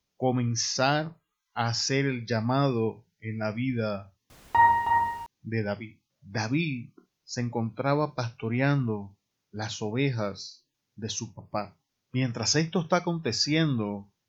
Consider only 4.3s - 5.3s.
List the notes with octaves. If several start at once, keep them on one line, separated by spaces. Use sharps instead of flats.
A#5
A#5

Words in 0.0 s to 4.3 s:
comenzar a hacer el llamado en la vida